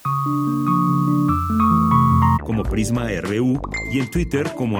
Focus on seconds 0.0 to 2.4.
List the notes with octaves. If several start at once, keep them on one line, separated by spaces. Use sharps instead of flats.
C#3 C#6 D#6
D4
A#3
F3 C#6 D#6
C#3
D4
F2 D6 E6
A3
C#6 D#6
E3
C3 B5 C#6
F2
A#5 C6